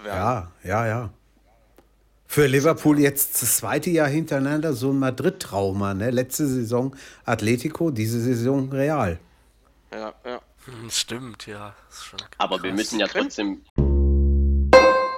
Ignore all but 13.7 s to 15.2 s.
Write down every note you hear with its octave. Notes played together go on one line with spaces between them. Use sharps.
C#2
C5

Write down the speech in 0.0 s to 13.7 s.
wären? Ja, ja, ja. Für Liverpool jetzt das zweite Jahr hintereinander so ein Madrid-Trauma. Ne? Letzte Saison Atletico, diese Saison Real. Ja, ja. Hm, stimmt, ja. Ist schon Aber wir müssen ja trotzdem